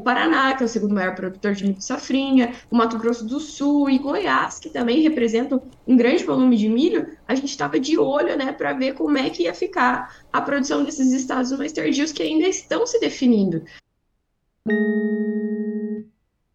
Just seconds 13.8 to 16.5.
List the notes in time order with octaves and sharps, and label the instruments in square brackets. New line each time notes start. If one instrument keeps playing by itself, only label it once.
[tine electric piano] G#3 A3 G#4 A#6